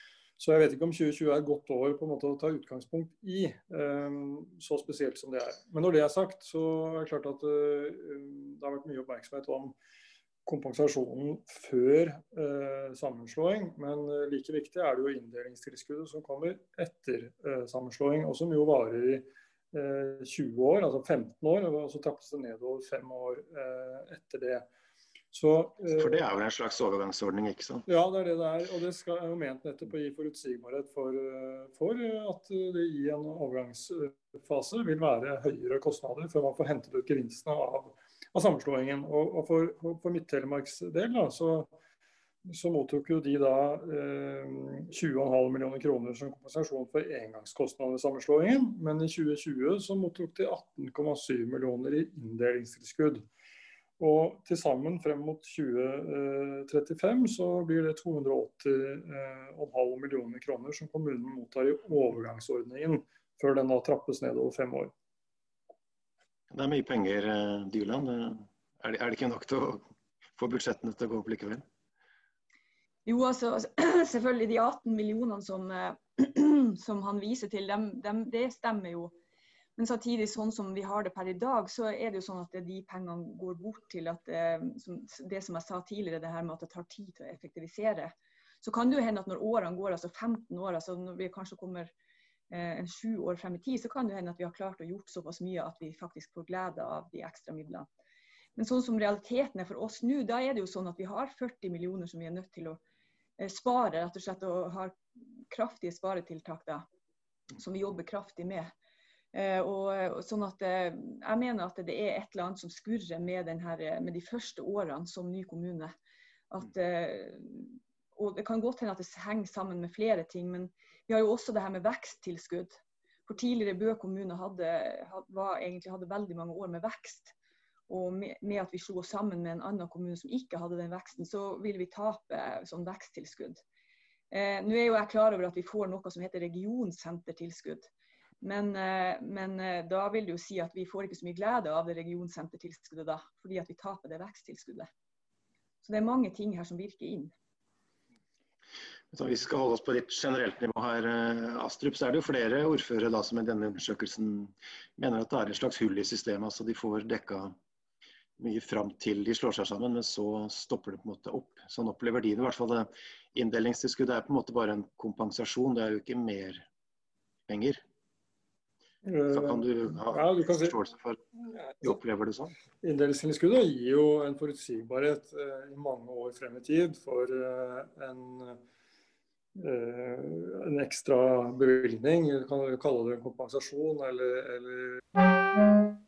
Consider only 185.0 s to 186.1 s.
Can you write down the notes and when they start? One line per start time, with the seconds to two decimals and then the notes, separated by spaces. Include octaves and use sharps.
185.16 F#3 G4
185.55 G#3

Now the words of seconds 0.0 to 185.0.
Så jeg vet ikke om 2020 er et godt år på en måte å ta utgangspunkt i, så spesielt som det er. Men når det er sagt, så er det klart at det har vært mye oppmerksomhet om kompensasjonen før eh, sammenslåing. Men uh, like viktig er det jo inndelingstilskuddet som kommer etter sammenslåing, og som jo varer i 20 år, altså 15 år, og så trappes det nedover fem år etter det. Så, For det er jo en slags overgangsordning, ikke sant? Ja, det er det det er. Og det skal, er jo ment nettopp å gi forutsigbarhet for, eh, for, at det i en overgangsfase vil være høyere kostnader før man får hentet ut gevinstene av, av sammenslåingen. Og, og for, for Midt-Telemarks del da, så så mottok jo de da eh, 20,5 millioner kroner som kompensasjon for engangskostnader ved sammenslåingen. Men i 2020 så mottok de 18,7 millioner i inndelingstilskudd. Og til sammen frem mot 2035 så blir det 280,5 millioner kroner som kommunen mottar i overgangsordningen, før den da trappes ned over fem år. Det er mye penger, eh, Dyland. Er det, er det ikke nok til å få budsjettene til å gå opp likevel? Jo, altså, selvfølgelig de 18 millionene som, eh, som han viser til, dem, dem, det stemmer jo. Men samtidig, sånn som vi har det per i dag, så er det jo sånn at de pengene går bort til at som, det som jeg sa tidligere, det her med at det tar tid til å effektivisere. Så kan det jo hende at når årene går, altså 15 år, altså når vi kanskje kommer Eh, en sju år frem i tid, så kan det hende at vi har klart å gjort såpass mye at vi faktisk får glede av de ekstra midlene. Men sånn som realiteten er for oss nå, da er det jo sånn at vi har 40 millioner som vi er nødt til å eh, spare, rett og slett, og har kraftige sparetiltak da, som vi jobber kraftig med. Eh, og, sånn at Jeg mener at det er et eller annet som skurrer med, denne, med de første årene som ny kommune. At og Det kan godt hende at det henger sammen med flere ting, men vi har jo også det her med veksttilskudd. For Tidligere Bø kommune hadde, var, egentlig hadde veldig mange år med vekst. Og med, at vi slo oss sammen med en annen kommune som ikke hadde den veksten, så vil vi tape sånn veksttilskudd. Eh, nå er jo jeg klar over at vi får noe som heter regionsentertilskudd. Men, eh, men eh, da vil det jo si at vi får ikke så mye glede av det regionsentertilskuddet da, fordi at vi taper det veksttilskuddet. Så det er mange ting her som virker inn. Vi skal holde oss på litt generelt nivå her, eh, Astrup, så er det jo flere ordførere da, som i denne undersøkelsen mener at det er et slags hull i systemet. altså De får dekka mye fram til de slår seg sammen, men så stopper det på en måte opp. Sånn opplever de det. i hvert fall det Inndelingstilskuddet er på en måte bare en kompensasjon, det er jo ikke mer penger. Så kan du ha ja, du kan forståelse for at de opplever det sånn? Inndelingstilskuddet gir jo en forutsigbarhet eh, i mange år frem i tid for eh, en Eh, en ekstra bevilgning, du kan kalle det en kompensasjon eller, eller,